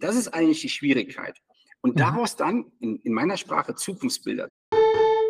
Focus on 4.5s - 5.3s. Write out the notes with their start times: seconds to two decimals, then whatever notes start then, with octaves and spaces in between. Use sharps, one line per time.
4.72 A4
4.94 A4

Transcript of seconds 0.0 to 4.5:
Das ist eigentlich die Schwierigkeit. Und mhm. daraus dann in, in meiner Sprache Zukunftsbilder